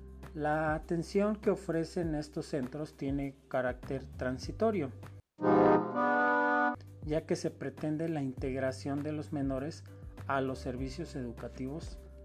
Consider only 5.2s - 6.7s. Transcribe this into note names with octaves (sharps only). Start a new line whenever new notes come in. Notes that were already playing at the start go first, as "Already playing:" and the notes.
G#2 B2 F3 G3 G#3 D#4
B3 D4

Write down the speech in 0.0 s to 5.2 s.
La atención que ofrecen estos centros tiene carácter transitorio,